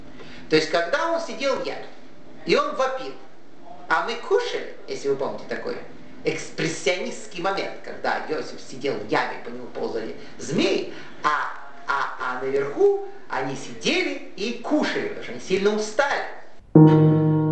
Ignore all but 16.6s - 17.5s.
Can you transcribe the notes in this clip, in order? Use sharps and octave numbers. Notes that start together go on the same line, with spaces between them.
D#3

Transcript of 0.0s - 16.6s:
То есть, когда он сидел в яме, и он вопил, а мы кушали, если вы помните такой экспрессионистский момент, когда Иосиф сидел в яме, по нему ползали змеи, а, а, а наверху они сидели и кушали, потому что они сильно устали